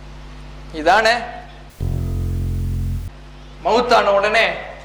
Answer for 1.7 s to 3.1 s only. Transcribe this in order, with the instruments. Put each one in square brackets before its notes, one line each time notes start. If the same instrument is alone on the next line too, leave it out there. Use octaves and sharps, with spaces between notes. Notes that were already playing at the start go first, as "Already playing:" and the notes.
[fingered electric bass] F1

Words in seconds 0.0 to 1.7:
இதானே?